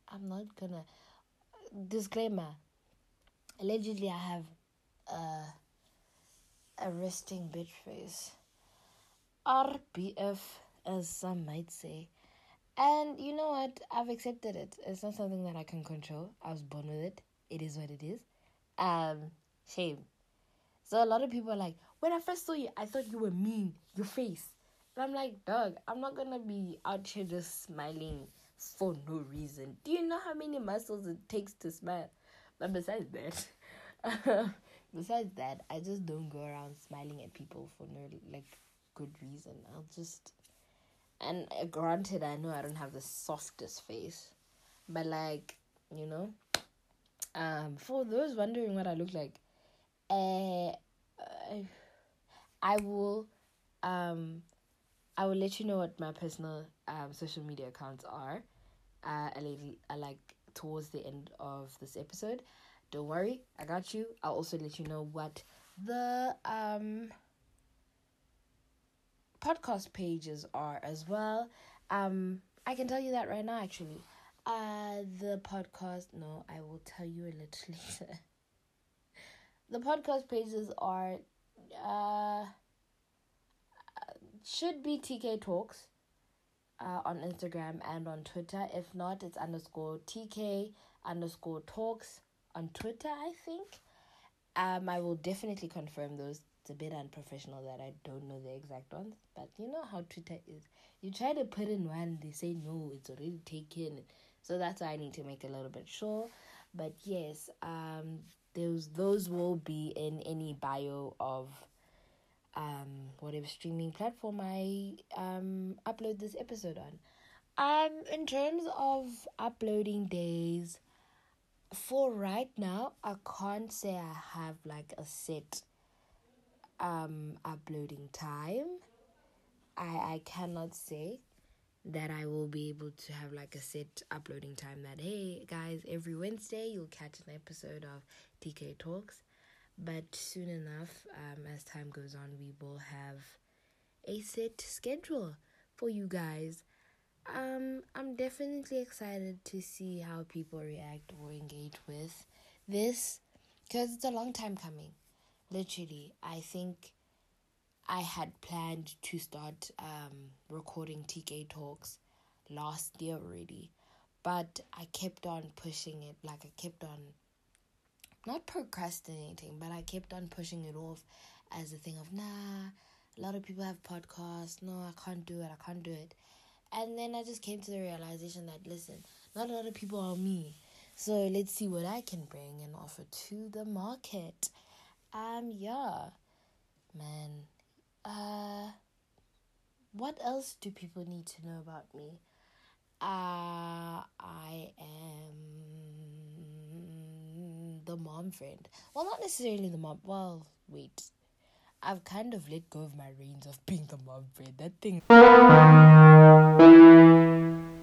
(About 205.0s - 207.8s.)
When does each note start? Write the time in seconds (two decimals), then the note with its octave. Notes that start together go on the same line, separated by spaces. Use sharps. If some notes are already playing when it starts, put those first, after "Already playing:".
205.10 A#3
205.21 B3
205.49 D#3
206.59 E3